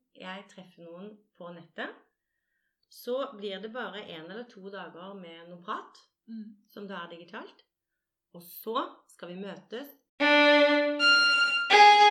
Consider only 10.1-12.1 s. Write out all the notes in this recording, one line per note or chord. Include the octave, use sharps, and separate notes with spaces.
D4
F6
G#4